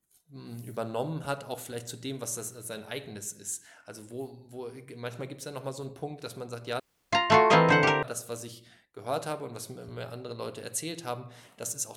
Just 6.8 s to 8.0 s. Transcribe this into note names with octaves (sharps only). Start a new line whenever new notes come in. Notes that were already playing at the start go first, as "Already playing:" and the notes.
F4 A#5
A3 F4 F#4
E3 C4 E4 F4 A#4 D#5
D3 C5 F#5
G4 A#4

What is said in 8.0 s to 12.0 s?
das, was ich gehört habe und was mir andere Leute erzählt haben, das ist auch